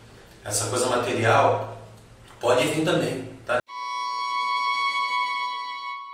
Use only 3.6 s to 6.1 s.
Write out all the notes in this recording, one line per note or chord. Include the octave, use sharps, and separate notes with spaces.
B5 C#6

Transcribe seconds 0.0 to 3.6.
Essa coisa material pode vir também, tá?